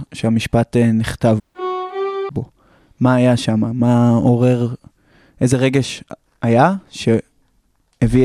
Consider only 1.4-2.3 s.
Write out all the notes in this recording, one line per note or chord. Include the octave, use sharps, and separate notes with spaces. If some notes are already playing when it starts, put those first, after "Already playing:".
F#4
G4